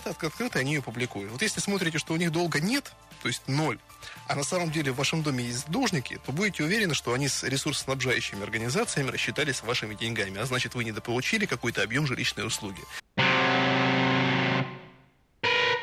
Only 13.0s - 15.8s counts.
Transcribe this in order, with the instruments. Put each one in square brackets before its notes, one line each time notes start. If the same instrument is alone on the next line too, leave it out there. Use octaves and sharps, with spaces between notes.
[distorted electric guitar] C3 F#3
A#4 B4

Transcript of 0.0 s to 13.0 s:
это от- открыто, они ее публикуют. Вот если смотрите, что у них долга нет, то есть ноль, а на самом деле в вашем доме есть должники, то будете уверены, что они с ресурсоснабжающими организациями рассчитались вашими деньгами. А значит, вы недополучили какой-то объем жилищной услуги.